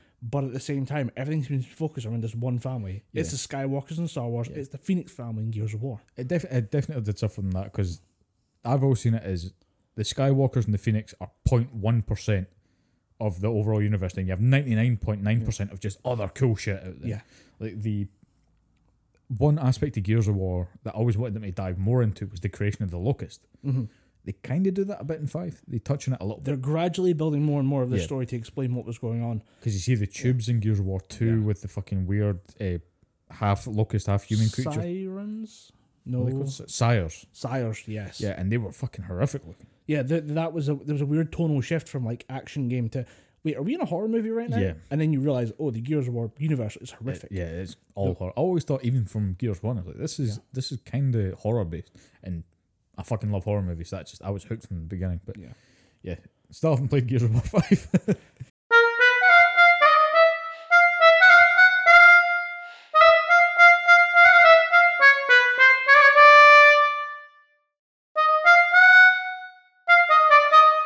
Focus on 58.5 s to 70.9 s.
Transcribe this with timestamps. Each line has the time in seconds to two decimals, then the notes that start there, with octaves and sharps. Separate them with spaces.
58.72 A#4
59.00 B4
59.22 F#5
59.30 F5
59.57 F5
59.82 D5
59.86 D#5
60.14 E5
60.72 F5
61.01 E5
61.22 F#5
61.30 F5
61.58 F#5
61.87 F5
62.95 D#5
63.01 E5
63.30 F5
63.58 F5
63.88 F5
64.16 F5
64.25 F#5
64.33 F5
64.45 E5
64.72 F5
65.01 C#5
65.30 B4
65.59 C5
65.88 C#5
65.95 D5
66.02 C#5
66.16 D5
68.17 D#5
68.46 F5
68.74 F#5
69.89 F5
70.10 D#5
70.31 D5
70.53 D#5